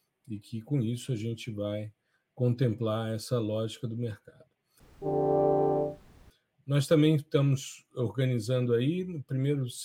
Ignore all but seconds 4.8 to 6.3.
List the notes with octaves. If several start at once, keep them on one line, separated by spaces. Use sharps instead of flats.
F2 D3 G4 D5